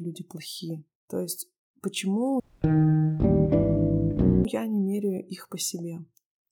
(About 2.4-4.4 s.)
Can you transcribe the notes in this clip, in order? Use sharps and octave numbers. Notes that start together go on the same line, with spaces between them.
D#3
A1 D#2 G3
G#1 E3 D4
F1 B1 F#2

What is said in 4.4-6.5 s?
я не меряю их по себе?